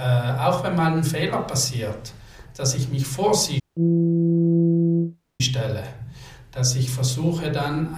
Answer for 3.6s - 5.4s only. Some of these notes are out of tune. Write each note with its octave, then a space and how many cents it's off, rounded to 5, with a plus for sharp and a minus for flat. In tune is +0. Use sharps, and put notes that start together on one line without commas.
E3 +35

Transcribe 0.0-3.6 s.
äh, auch wenn mal ein Fehler passiert, dass ich mich vor sie